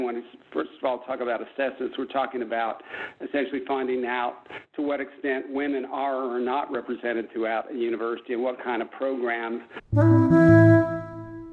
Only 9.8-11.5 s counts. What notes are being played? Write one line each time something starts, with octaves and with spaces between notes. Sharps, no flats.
A2 D4
E4
C4
E3 E4
A2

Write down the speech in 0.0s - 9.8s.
And when first of all talk about assessments, we're talking about essentially finding out to what extent women are or are not represented throughout a university and what kind of programs